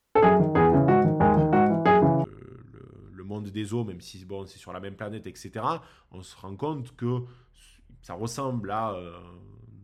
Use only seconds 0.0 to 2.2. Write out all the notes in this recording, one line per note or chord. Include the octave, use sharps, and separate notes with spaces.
A4
F#2 G#4
D#3
E2 G#4
C#3 E3
G#2 F#4
D#3
D#2 G#3
D#3
G#2 F#4
E3
F#2 G#4
C#3 E3